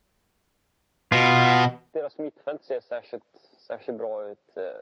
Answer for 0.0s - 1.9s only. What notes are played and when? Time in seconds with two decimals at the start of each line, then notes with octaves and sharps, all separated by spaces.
1.12 B2 F4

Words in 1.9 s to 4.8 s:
deras mittfält ser särskilt, särskilt bra ut. Eh,